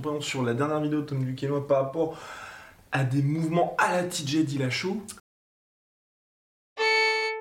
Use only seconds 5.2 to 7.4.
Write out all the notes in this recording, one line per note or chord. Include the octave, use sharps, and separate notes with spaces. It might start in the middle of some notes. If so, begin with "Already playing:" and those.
A4 C#7